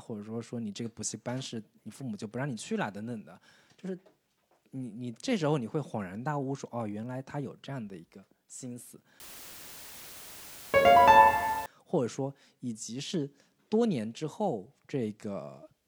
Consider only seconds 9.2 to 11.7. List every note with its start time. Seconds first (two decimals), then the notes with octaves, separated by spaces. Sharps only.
10.74 C#5
10.85 F5
10.96 B5
11.08 A5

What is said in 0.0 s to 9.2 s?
或者说说你这个补习班是你父母就不让你去了等等的，就是你你这时候你会恍然大悟说哦，原来他有这样的一个心思，